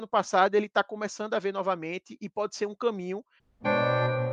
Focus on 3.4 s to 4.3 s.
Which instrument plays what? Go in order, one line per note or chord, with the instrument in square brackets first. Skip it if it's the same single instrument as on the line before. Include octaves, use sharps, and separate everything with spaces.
[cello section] B2 [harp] G#3 C5 C#5 [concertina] D4 G5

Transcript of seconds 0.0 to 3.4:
ano passado, ele está começando a ver novamente e pode ser um caminho